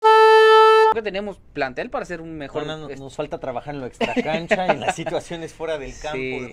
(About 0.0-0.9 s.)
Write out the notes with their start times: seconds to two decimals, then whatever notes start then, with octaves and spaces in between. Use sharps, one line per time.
0.04 A4